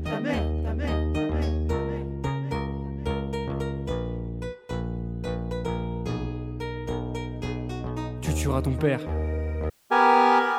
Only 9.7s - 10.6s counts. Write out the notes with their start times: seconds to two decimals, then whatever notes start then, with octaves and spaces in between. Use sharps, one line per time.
9.91 B3 G4 A#4 G#5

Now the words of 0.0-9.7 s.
Ta mère, ta mère, Tu tueras ton père.